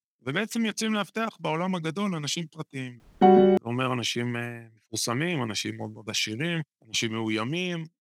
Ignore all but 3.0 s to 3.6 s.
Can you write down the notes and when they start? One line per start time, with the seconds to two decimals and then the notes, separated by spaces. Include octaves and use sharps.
3.21 G3 F#4 F#5
3.36 G3